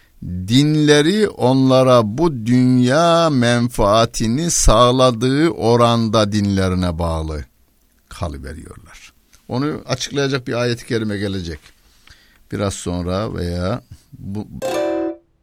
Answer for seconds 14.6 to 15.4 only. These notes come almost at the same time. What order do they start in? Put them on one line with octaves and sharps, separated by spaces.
C5 F5 F#4 E4 D5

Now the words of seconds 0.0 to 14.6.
dinleri onlara bu dünya menfaatini sağladığı oranda dinlerine bağlı kalıveriyorlar. Onu açıklayacak bir ayet-i kerime gelecek. Biraz sonra veya bu